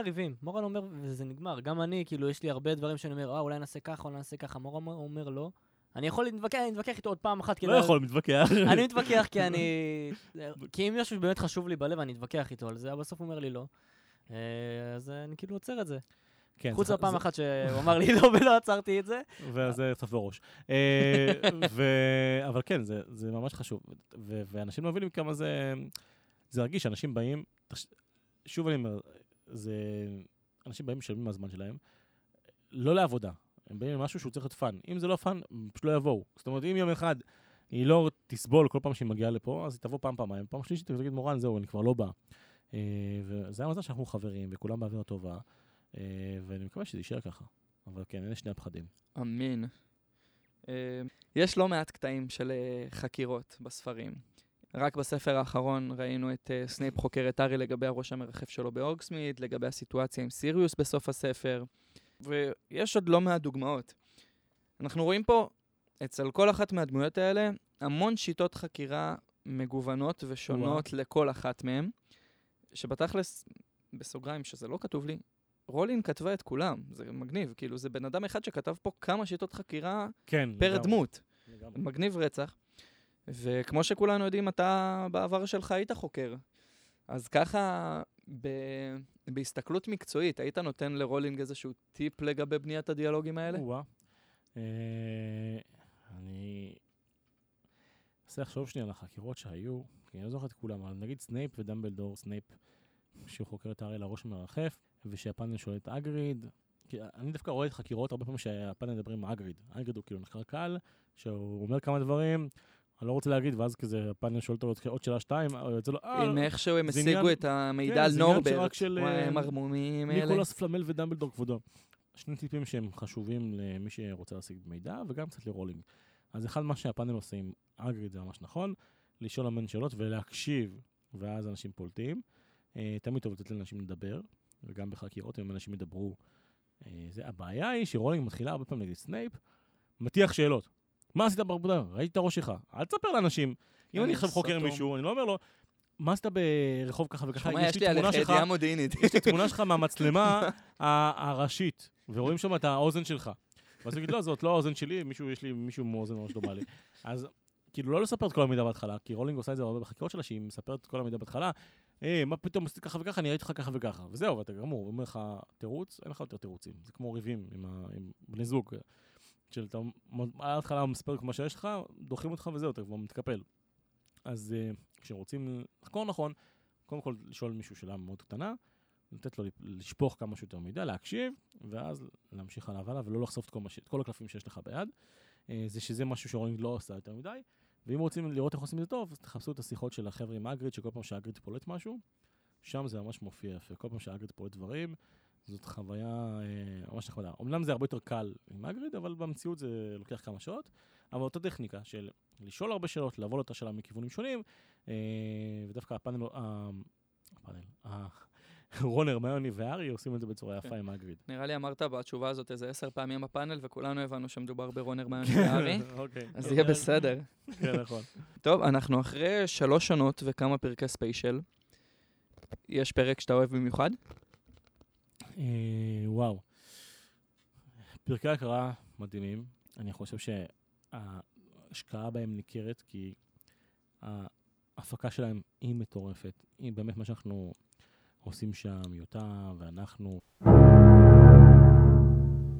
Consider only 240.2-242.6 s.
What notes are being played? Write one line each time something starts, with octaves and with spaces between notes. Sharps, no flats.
C#2 A2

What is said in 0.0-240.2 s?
ריבים. מורן אומר, וזה נגמר. גם אני, כאילו, יש לי הרבה דברים שאני אומר, אה, אולי נעשה ככה, אולי נעשה ככה. מורן אומר, לא. אני יכול להתווכח, אני אתווכח איתו עוד פעם אחת. לא כדי- יכול להתווכח. אני מתווכח כי אני... כי אם משהו שבאמת חשוב לי בלב, אני אתווכח איתו על זה, אבל בסוף הוא אומר לי לא. אה, אז אני כאילו עוצר את זה. כן, חוץ זה- מהפעם זה- אחת שהוא אמר לי לא ולא עצרתי את זה. וזה צף בראש. אה, אבל כן, זה, זה ממש חשוב. ו- ואנשים לא מבינים כמה זה... זה רגיש, אנשים באים... שוב אני אומר, זה... אנשים באים משלמים מהזמן שלהם, לא לעבודה. הם באים למשהו שהוא צריך להיות fun. אם זה לא fun, הם פשוט לא יבואו. זאת אומרת, אם יום אחד היא לא תסבול כל פעם שהיא מגיעה לפה, אז היא תבוא פעם, פעמיים. פעם שלישית היא תגיד, מורן, זהו, אני כבר לא באה. אה, וזה המזל שאנחנו חברים, וכולם באווירה טובה, ואני מקווה שזה יישאר ככה. אבל כן, אלה שני הפחדים. אמין. אה, יש לא מעט קטעים של אה, חקירות בספרים. רק בספר האחרון ראינו את אה, סנייפ חוקר את הארי לגבי הראש המרחף שלו באורקסמית, לגבי הסיטואציה עם סיריוס בסוף הספר, ויש עוד לא מעט דוגמאות. אנחנו רואים פה, אצל כל אחת מהדמויות האלה, המון שיטות חקירה מגוונות ושונות לכל אחת מהן, שבתכלס, בסוגריים, שזה לא כתוב לי, רולין כתבה את כולם, זה מגניב, כאילו זה בן אדם אחד שכתב פה כמה שיטות חקירה כן. פר לגמרי, דמות, לגמרי. מגניב רצח. וכמו שכולנו יודעים, אתה בעבר שלך היית חוקר. אז ככה, ב... בהסתכלות מקצועית, היית נותן לרולינג איזשהו טיפ לגבי בניית הדיאלוגים האלה? או-אה. אה, אני אנסה לחשוב שנייה על החקירות שהיו, כי אני לא זוכר את כולם, אבל נגיד סנייפ ודמבלדור, סנייפ, שהוא חוקר את הארי לראש מרחף, ושהפאנל שואל את האגריד. אני דווקא רואה את חקירות הרבה פעמים שהפאנל מדברים עם האגריד. האגריד הוא כאילו נחקר קל, שהוא אומר כמה דברים, אני לא רוצה להגיד, ואז כזה הפאנל שואל אותו עוד שאלה שתיים, או יוצא לו, אה, עם איכשהו הם השיגו את המידע כן, על נורברט. וואי, אה, הם ערמומיים אלה. ניקולס פלמל ודמבלדור כבודו. שני טיפים שהם חשובים למי שרוצה להשיג מידע, וגם קצת לרולינג. אז אחד מה שהפאנל עושה עם האגריד זה ממש נכון, לשאול המון שאלות ולהקשיב, ואז אנשים פולטים. אה, תמיד טוב לתת לאנשים לדבר, וגם בחקירות, אם אנשים ידברו. אה, זה, הבעיה היא שרולינג מתחילה הרבה פעמים נגיד סנייפ, מטיח שאלות. מה עשית בעבודה? ראיתי את הראש שלך. אל תספר לאנשים. אם אני עכשיו חוקר. מישהו, אני לא אומר לו, מה עשית ברחוב ככה וככה? יש לי תמונה שלך. יש לי תמונה שלך מהמצלמה הראשית, ורואים שם את האוזן שלך. ואז הוא יגיד, לא, זאת לא האוזן שלי, מישהו, יש לי מישהו עם אוזן ממש דומה לי. אז כאילו, לא לספר את כל המידע בהתחלה, כי רולינג עושה את זה הרבה בחקירות שלה, שהיא מספרת את כל המידע בהתחלה, היי, מה פתאום עשית ככה וככה, אני ראיתי אותך ככה וככה. וזהו, ואתה גמור, אומר לך תירוץ, אין לך יותר תירוצים. זה כמו ריבים עם, ה- עם בני זוג. של אתה, מההתחלה מספר כמו שיש לך, דוחים אותך וזהו, אתה כבר מתקפל. אז אה, כשרוצים לחקור נכון, קודם כל לשאול מישהו שאלה מאוד קטנה, לתת לו לשפוך כמה שיותר מידע, להקשיב, ואז להמשיך הלאה והלאה, ולא לחשוף את כל, מש... את כל הקלפים שיש לך ביד. אה, זה שזה משהו שרולינג לא עושה יותר מדי. ואם רוצים לראות איך עושים את זה טוב, אז תחפשו את השיחות של החבר'ה עם אגריד, שכל פעם שאגריד פולט משהו, שם זה ממש מופיע יפה. כל פעם שאגריד פולט דברים, זאת חוויה אה, ממש נחמדה. אמנם זה הרבה יותר קל עם אגריד, אבל במציאות זה לוקח כמה שעות. אבל אותה טכניקה של לשאול הרבה שאלות, לבוא לאותה שאלה מכיוונים שונים, אה, ודווקא הפאנל, ה- הפאנל, ה- רון, הרמיוני והארי עושים את זה בצורה יפה כן. עם אגריד. נראה לי אמרת בתשובה הזאת איזה עשר פעמים בפאנל, וכולנו הבנו שמדובר ברון הרמיוני והארי, אוקיי. אז יהיה בסדר. כן, נכון. טוב, אנחנו אחרי שלוש עונות וכמה פרקי ספיישל. יש פרק שאתה אוהב במיוחד? אה, וואו. פרקי הקראה מדהימים. אני חושב שההשקעה בהם ניכרת, כי ההפקה שלהם היא מטורפת. היא באמת מה שאנחנו עושים שם, יותה ואנחנו